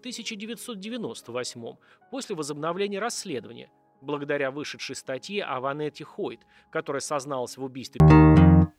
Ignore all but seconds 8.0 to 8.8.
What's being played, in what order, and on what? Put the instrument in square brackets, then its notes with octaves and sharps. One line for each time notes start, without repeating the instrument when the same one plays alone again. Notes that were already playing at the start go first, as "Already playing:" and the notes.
Already playing: [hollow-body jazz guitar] D#2
D#3
F2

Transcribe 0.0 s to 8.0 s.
1998 после возобновления расследования, благодаря вышедшей статье о Ванетте Хойт, которая созналась в убийстве